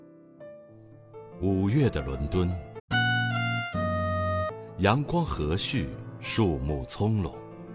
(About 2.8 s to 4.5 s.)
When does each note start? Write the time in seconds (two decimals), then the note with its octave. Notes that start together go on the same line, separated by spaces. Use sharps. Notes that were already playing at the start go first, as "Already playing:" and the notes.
2.91 A#2 F3 A#3 C#4 F#5
3.32 F5
3.74 F#2 F3 A#3 D#5